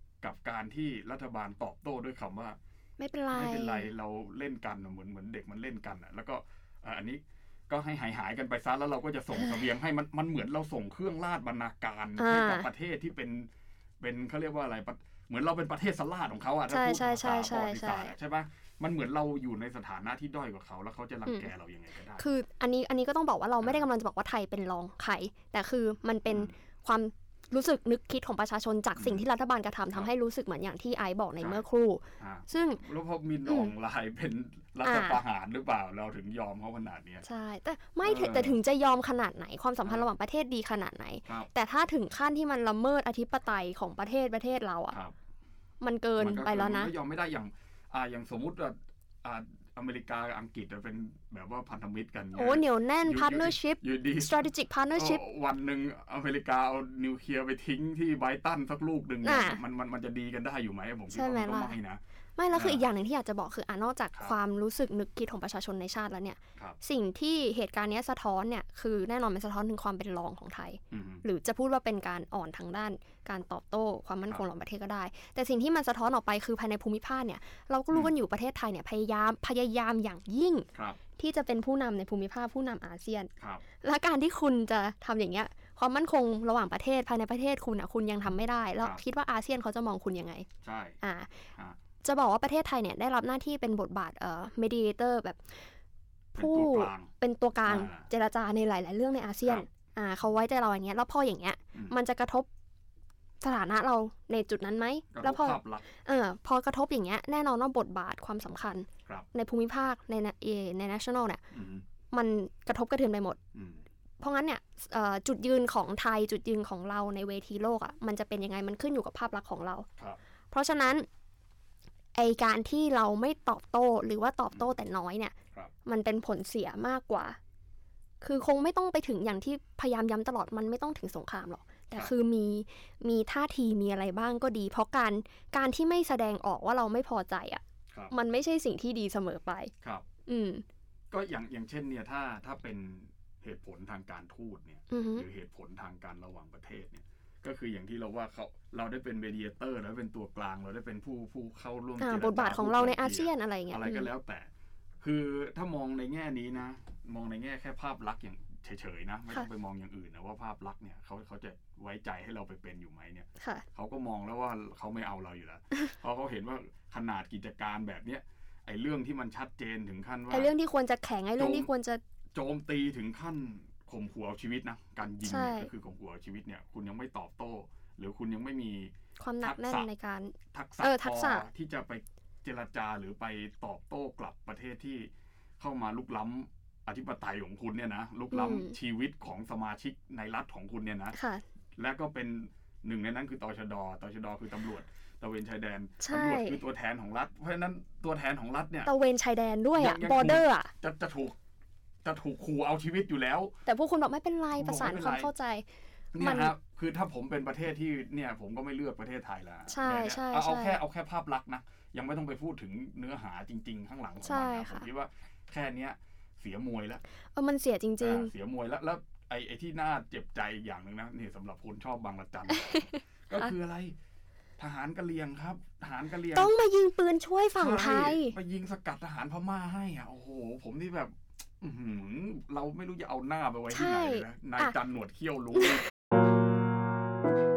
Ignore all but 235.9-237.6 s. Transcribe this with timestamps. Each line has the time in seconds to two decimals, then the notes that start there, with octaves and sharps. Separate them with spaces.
236.11 A#2 F#3 A#3
237.24 E3 B3 E4 B4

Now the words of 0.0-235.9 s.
กับการที่รัฐบาลตอบโต้ด้วยคำว่าไม่เป็นไรไม่เป็นไรเราเล่นกันอะเหมือนเหมือนเด็กมันเล่นกันอะแล้วก็เอ่ออันนี้ก็ให้หายหายๆกันไปซะแล้วเราก็จะส่งเสบียงให้มันมันเหมือนเราส่งเครื่องราชบรรณาการอ่าให้กับประเทศที่เป็นเป็นเขาเรียกว่าอะไรปะเหมือนเราเป็นประเทศสลาดของเขาอะถ้าใช่พูดใช่ภาษาใช่ประวัติศาสตร์ใช่อะใช่ปะมันเหมือนเราอยู่ในสถานะที่ด้อยกว่าเขาแล้วเขาจะรังแกเรายังไงก็ได้ คืออันนี้อันนี้ก็ต้องบอกว่าเราไม่ได้กำลังจะบอกว่าไทยเป็นรองใครแต่คือมันเป็นอืมความรู้สึกนึกคิดของประชาชนจากสิ่งอืมที่รัฐบาลกระทำครัทำบให้รู้สึกเหมือนอย่างที่ไอซ์บอกในใช่เมื่อครู่อ่าซึ่งแล้วพอมีหนองลายเป็นรัฐประหารหรือเปล่าเราถึงยอมเขาขนาดเนี้ยใช่ แต่ไม่ถึงเออแต่ถึงจะยอมขนาดไหนความสัมพันธ์อ่าระหว่างประเทศดีขนาดไหนครับแต่ถ้าถึงขั้นที่มันละเมิดอธิปไตยของประเทศประเทศเราอะครับมันเกินมัก็ไปแล้วนะมัก็ยอมไม่ได้อย่างอ่าอย่างสมมุติว่าอ่าอเมริกากับอังกฤษจะเป็น แบบว่าพันธมิตรกันโอ้เหนียวแน่น partnership อยู่ดี strategic partnership เออวันหนึ่ง อเมริกาเอานิวเคลียร์ไปทิ้งที่ไบรตันสักลูกหนึ่งเนี่ยน่ะมันมันมันจะดีกันได้อยู่ไหมผมคิดใช่ว่าไหมมันก็ล่ะไม่นะไม่แล้วคืออ่าอีกอย่างหนึ่งที่อยากจะบอกคืออะนอกจากครับความรู้สึกนึกคิดของประชาชนในชาติแล้วเนี่ยครับสิ่งที่เหตุการณ์เนี้ยสะท้อนเนี่ยคือแน่นอนมันสะท้อนถึงความเป็นรองของไทยอืมหรือจะพูดว่าเป็นการอ่อนทางด้านการตอบโต้ความมั่นคงครับของประเทศก็ได้แต่สิ่งที่มันสะท้อนออกไปคือภายในภูมิภาคเนี่ยเราก็รู้กันอยู่ประเทศไทยเนี่ยพยายามพยายามอย่างยิ่งครับที่จะเป็นผู้นำในภูมิภาคผู้นำอาเซียนครับและการที่คุณจะทำอย่างเงี้ยความมั่นคงระหว่างประเทศภายในประเทศคุณอะคุณยังทำไม่ได้ แล้วครับคิดว่าอาเซียนเขาจะมองคุณยังไงใช่ อ่าฮะ จะบอกว่าประเทศไทยเนี่ยได้รับหน้าที่เป็นบทบาทเอ่อ mediator แบบ เป็นผู้ตัวกลางเป็นตัวกลางอ่าเจรจาในหลาย ๆ เรื่องในอาเซียนครับอ่าเขาไว้ใจเราอย่างเงี้ยแล้วพออย่างเงี้ยอืมมันจะกระทบสถานะเราในจุดนั้นไหมกระทแล้วบพอภาพลักษณ์เออพอกระทบอย่างเงี้ยแน่นอนว่าบทบาทความสำคัญครับในภูมิภาคในใน ใน national เนี่ยอืม มันกระทบกระเทือนไปหมดอืมเพราะงั้นเนี่ยเอ่อจุดยืนของไทยจุดยืนของเราในเวทีโลกอะ่ะมันจะเป็นยังไงมันขึ้นอยู่กับภาพลักษณ์ของเราครับเพราะฉะนั้นไอการที่เราไม่ตอบโต้หรือว่าตอบโต้แต่น้อยเนี่ยครับมันเป็นผลเสียมากกว่าคือคงไม่ต้องไปถึงอย่างที่พยายามย้ำตลอดมันไม่ต้องถึงสงครามหรอก แต่ครับคือมีมีท่าทีมีอะไรบ้างก็ดี เพราะการการที่ไม่แสดงออกว่าเราไม่พอใจอะ่ะครับมันไม่ใช่สิ่งที่ดีเสมอไปครับ อืมก็อย่างอย่างเช่นเนี่ยถ้าถ้าเป็นเหตุผลทางการทูตเนี่ยอือฮึหรือเหตุผลทางการระหว่างประเทศเนี่ยก็คืออย่างที่เราว่าเขาเราได้เป็นเมดิเอเตอร์เราได้เป็นตัวกลางเราได้เป็นผู้ผู้เข้าร่วมอ่าเจรจบทบาทของเราในพูดไกล่อาเซียนกลี่อะไรอย่างเงี้ยอะไรก็อืมแล้วแต่คือถ้ามองในแง่นี้นะมองในแง่แค่ภาพลักษณ์อย่างเฉยๆนะ ไม่ต้องค่ะไปมองอย่างอื่นนะว่าภาพลักษณ์เนี่ยเขาเขาจะไว้ใจให้เราไปเป็นอยู่ไหมเนี่ยค่ะเขาก็มองแล้วว่าเขาไม่เอาเราอยู่แล้วเพราะเขาเห็นว่าขนาดกิจการแบบเนี้ยไอ้เรื่องที่มันชัดเจนถึงขั้นว่าไอเรื่องที่ควรจะแข็งไอเรื่องที่ควรจะโจมตีถึงขั้นข่มขู่เอาชีวิตนะการยิงใช่เนี่ยก็คือข่มขู่เอาชีวิตเนี่ย คุณยังไม่ตอบโต้หรือคุณยังไม่มีความหนักแน่นทักษะในการทักษะเออทัพกอษะที่จะไปเจรจาหรือไปตอบโต้กลับประเทศที่เข้ามาลุกล้ำอธิปไตยของคุณเนี่ยนะลุกล้ำชีวิตของสมาชิกในรัฐของคุณเนี่ยนะค่ะและก็เป็นหนึ่งในนั้นคือตชดตชดคือตำรวจตระเวนชายแดนใช่ตำรวจคือตัวแทนของรัฐ เพราะฉะนั้นตัวแทนของรัฐเนี่ยตะเวนชายแดนด้วยยัอะงยังบอร์เดอร์อะจะจะถูกจะถูกขู่เอาชีวิตอยู่แล้ว แต่พวกคุณบอกไม่เป็นไรผมบอกประสานไม่เป็นความไรเข้าใจเนี่มัยนครับคือถ้าผมเป็นประเทศที่เนี่ยผมก็ไม่เลือกประเทศไทยแล้วใช่เนี่ยใช่เอาเอาใช่แค่เอาแค่ภาพลักษณ์นะยังไม่ต้องไปพูดถึงเนื้อหาจริง ๆ ข้างหลังของใช่มันนะผค่ะมคิดว่าแค่เนี้ยเสียมวยแล้วเออมันเสียจริงอ่าเสียมวยแล้วแล้วไอ้ไอ้ที่น่าเจ็บใจอีกอย่างหนึ่งนะนี่สำหรับคนชอบบางระจันก็คืออะไรทหารกะเหรี่ยงครับ ทหารกะเหรี่ยงๆต้องมายิงปืนช่วยฝั่งไทยใช่ไปยิงสกัดทหารพม่าให้อะโอ้โหผมนี่แบบเราไม่รู้จะเอาหน้าไปไว้ที่ไหนนะนายจันหนวดเขี้ยวรู้